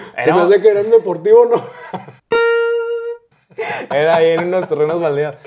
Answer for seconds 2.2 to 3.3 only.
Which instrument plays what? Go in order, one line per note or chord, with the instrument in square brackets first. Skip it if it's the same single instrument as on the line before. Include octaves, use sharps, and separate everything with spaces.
[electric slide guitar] A#4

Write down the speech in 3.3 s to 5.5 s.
Era ahí en unos terrenos baldíos.